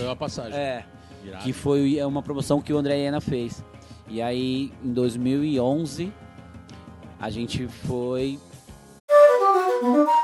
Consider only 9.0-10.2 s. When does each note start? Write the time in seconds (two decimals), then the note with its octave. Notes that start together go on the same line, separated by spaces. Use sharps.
9.10 D5
9.28 B4
9.39 G4
9.53 F#4
9.68 B4
9.81 B3
9.92 D4
10.06 A#5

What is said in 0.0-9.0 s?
Ganhou a passagem. É. Irado. que foi é uma promoção que o André Iena fez. E aí, em 2011, a gente foi